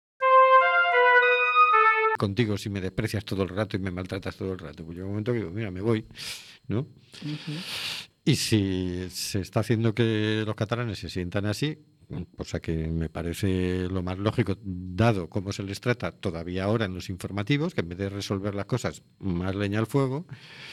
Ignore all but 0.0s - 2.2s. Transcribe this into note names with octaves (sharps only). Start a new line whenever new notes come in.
C5
F5
B4
D#6
A4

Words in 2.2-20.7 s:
contigo si me desprecias todo el rato y me maltratas todo el rato? Pues llega un momento que digo, mira, me voy, ¿no? Y si se está haciendo que los catalanes se sientan así, cosa que me parece lo más lógico, dado cómo se les trata todavía ahora en los informativos, que en vez de resolver las cosas más leña al fuego,